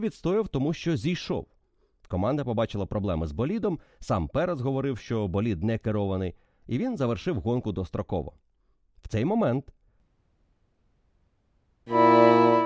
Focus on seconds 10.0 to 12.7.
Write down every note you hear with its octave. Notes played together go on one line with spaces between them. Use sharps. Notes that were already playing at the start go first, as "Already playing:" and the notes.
A#2 E4 D5 B5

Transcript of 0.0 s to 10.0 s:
відстояв, тому що зійшов. Команда побачила проблеми з болідом, сам Перес говорив, що болід не керований, і він завершив гонку достроково. В цей момент